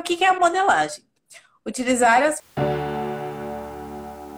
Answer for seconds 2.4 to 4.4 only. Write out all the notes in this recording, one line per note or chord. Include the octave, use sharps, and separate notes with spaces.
D2 D3 F#3 D4